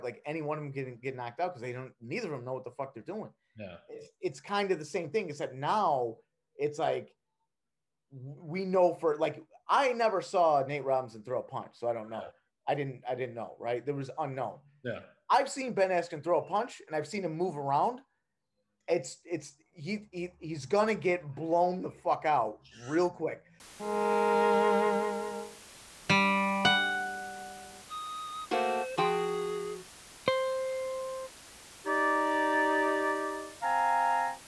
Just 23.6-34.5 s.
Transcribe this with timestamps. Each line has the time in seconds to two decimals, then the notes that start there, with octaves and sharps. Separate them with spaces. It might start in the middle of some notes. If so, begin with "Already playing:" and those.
23.83 G#3 A#4
26.09 G3
26.65 F#5
27.89 D#6
28.51 A3 A#3 F#4 C5
28.97 F3 F#4 G#4 G5
30.28 C5
31.86 D#4 G4 D5
33.62 C4 F5 G#5 A#5